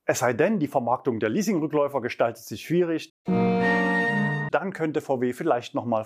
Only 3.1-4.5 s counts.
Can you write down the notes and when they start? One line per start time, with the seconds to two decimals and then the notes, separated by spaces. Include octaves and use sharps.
3.28 A#2 F#3 A#3 D#4
3.61 C#4 D4 A#5
4.05 D3 G#3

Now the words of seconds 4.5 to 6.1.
dann könnte VW vielleicht nochmal